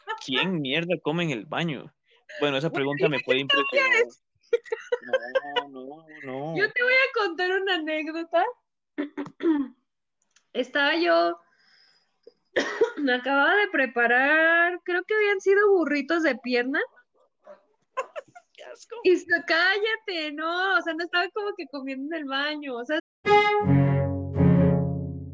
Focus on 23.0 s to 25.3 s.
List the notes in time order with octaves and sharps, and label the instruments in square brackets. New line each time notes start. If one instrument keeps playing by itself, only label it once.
[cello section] G#4
F#2 C#3
F2 C#3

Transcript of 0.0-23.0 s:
¿Quién mierda come en el baño? Bueno, esa pregunta me puede impresionar. No, no, no. Yo te voy a contar una anécdota. Estaba yo, me acababa de preparar, creo que habían sido burritos de pierna. Y cállate, no, o sea, no estaba como que comiendo en el baño, o sea,